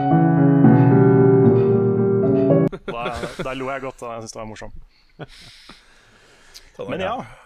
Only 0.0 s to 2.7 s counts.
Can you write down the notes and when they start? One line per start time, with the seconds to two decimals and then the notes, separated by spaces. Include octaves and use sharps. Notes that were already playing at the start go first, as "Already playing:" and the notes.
Already playing: C#3 F#5
0.11 E3
0.37 C#3
0.64 B2
0.91 G3
1.17 G3
1.44 A#2
1.69 G3
1.97 G3
2.23 C#3 E5
2.49 E3 C#5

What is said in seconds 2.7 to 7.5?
Da, da lo jeg godt, og jeg syntes det var morsomt. Men ja,